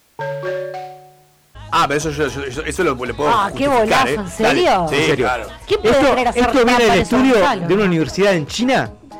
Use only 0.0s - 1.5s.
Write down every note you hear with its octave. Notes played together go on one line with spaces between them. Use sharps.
D3 C#5
F#4 C#5 D5
F#5